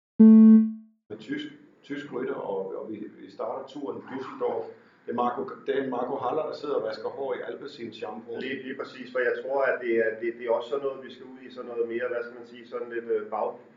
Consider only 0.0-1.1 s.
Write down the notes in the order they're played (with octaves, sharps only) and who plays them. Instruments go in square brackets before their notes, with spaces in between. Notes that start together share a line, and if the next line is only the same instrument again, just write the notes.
[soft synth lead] A3